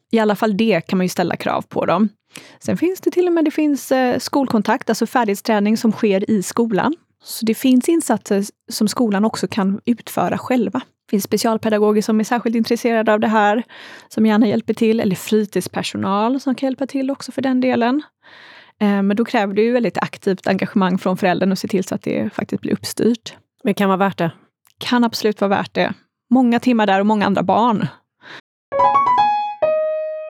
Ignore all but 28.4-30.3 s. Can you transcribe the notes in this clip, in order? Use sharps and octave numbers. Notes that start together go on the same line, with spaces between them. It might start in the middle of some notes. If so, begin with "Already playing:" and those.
C#5
B5
G#5
C#6
B5
G#5
D#5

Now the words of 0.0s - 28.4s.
I alla fall det kan man ju ställa krav på dem. Sen finns det till och med det finns eh, skolkontakt, alltså färdighetsträning som sker i skolan. Så det finns insatser som skolan också kan utföra själva. Det finns specialpedagoger som är särskilt intresserade av det här, som gärna hjälper till, eller fritidspersonal som kan hjälpa till också för den delen. Eh, men då kräver det ju väldigt aktivt engagemang från föräldern och se till så att det faktiskt blir uppstyrt. Men kan vara värt det? Kan absolut vara värt det. Många timmar där och många andra barn